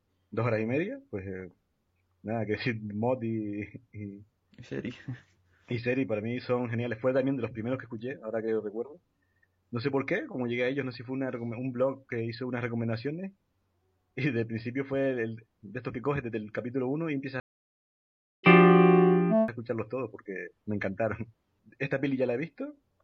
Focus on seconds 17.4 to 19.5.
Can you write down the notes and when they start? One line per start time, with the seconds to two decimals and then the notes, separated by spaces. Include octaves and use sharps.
18.46 F3 D4 F#4 G4
19.29 A3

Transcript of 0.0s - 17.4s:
Dos horas y media, pues eh, nada, que decir mod y y Seri. Y Seri para mí son geniales. Fue también de los primeros que escuché, ahora que recuerdo. No sé por qué, como llegué a ellos, no sé si fue una, un blog que hizo unas recomendaciones. Y de principio fue el, de estos que coges desde el capítulo 1 y empiezas